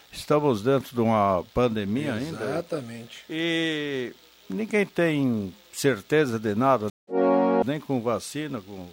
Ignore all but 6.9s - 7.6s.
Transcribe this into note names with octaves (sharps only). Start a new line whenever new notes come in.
F#3 A#3 C#4 F#4 A#4